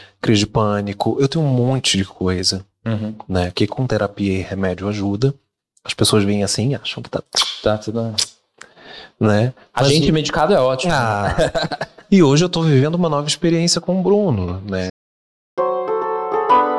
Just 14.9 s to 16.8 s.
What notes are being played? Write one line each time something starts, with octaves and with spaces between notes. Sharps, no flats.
F#3 C5
A4
A4
G#4 A4
B3 D4 B5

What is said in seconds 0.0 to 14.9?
crise de pânico. Eu tenho um monte de coisa, Uhum. né? Que com terapia e remédio ajuda. As pessoas veem assim e acham que tá, Tá tudo. né? A Mas- gente medicado é ótimo. ah, e hoje eu tô vivendo uma nova experiência com o Bruno, né?